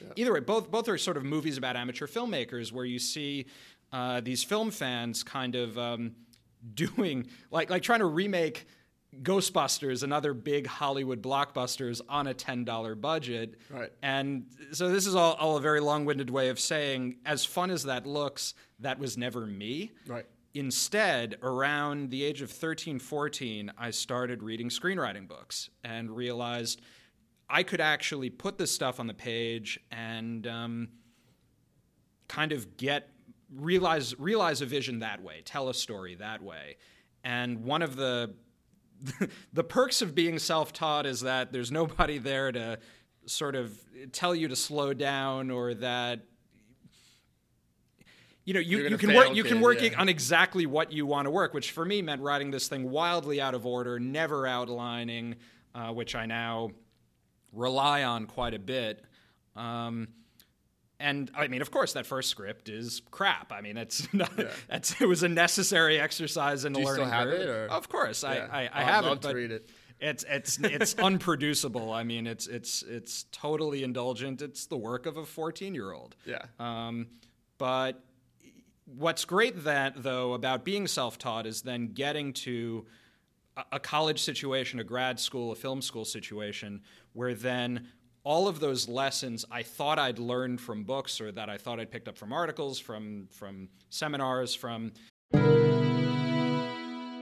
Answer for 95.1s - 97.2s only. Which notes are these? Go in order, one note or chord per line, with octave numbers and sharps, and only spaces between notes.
B2 D3 G3 B3 E4 G#4 A#4